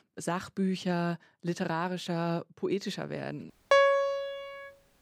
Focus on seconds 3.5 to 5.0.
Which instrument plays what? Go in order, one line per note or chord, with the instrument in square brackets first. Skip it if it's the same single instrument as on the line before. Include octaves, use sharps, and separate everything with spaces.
[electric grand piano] C#5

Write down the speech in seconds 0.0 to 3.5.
Sachbücher literarischer, poetischer werden.